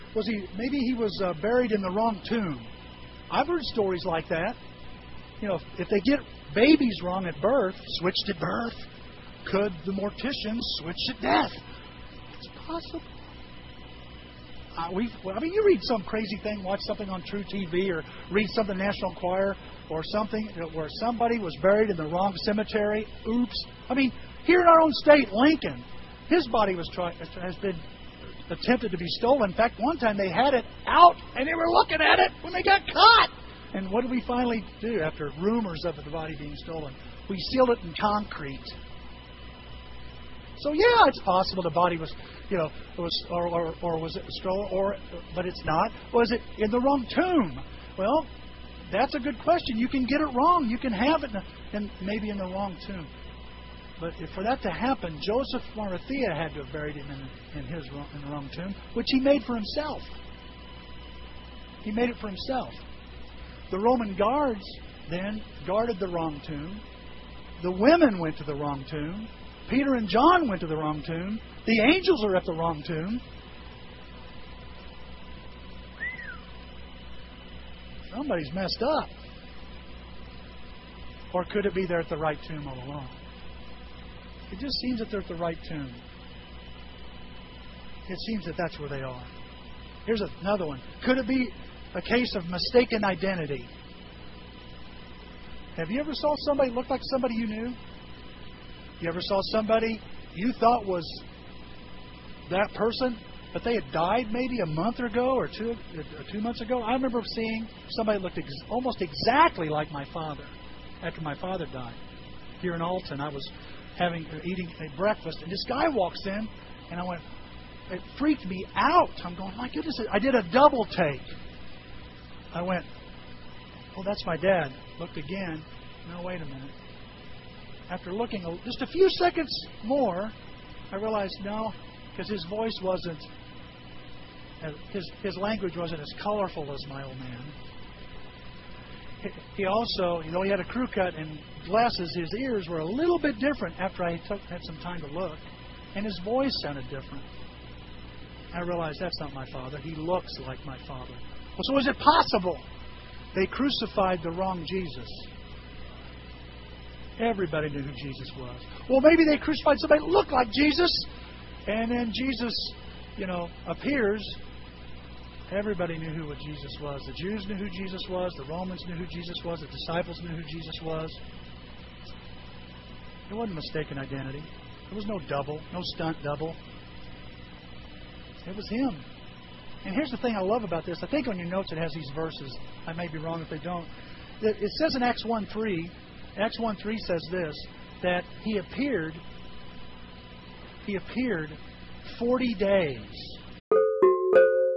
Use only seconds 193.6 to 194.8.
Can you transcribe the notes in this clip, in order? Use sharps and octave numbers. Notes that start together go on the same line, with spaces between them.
A4 C5
F#4
A4 C5